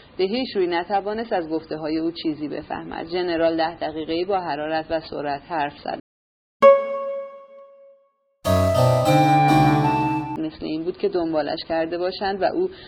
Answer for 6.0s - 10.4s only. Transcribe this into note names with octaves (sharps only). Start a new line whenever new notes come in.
C#5
F#2 D#4 C#5 E5
B2 C4 D4 D#4
D3 C4 D#4 C5 E5 G5
C2 A3 D#4 F#4
A5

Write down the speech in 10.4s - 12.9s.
مثل این بود که دنبالش کرده باشند و او